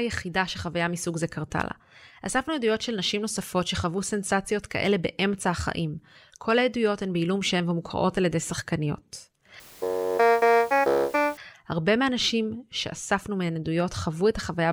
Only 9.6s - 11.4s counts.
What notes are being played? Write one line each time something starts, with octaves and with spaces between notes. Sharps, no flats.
F#2
A#3
A#3
C#4
C#2
D4